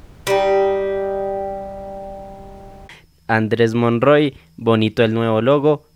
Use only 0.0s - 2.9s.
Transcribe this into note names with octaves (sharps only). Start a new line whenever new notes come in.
G3 D#4